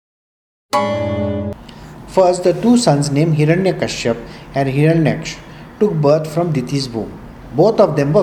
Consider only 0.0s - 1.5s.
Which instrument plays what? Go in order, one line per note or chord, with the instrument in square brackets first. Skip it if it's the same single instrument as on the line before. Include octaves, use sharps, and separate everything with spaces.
[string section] F#2 A2 G#3 [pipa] C#4 B5 C#6 [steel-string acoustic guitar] D4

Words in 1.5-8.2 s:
First, the two sons named Hiranyakashyap and Hiranyaksh took birth from Diti's womb. Both of them were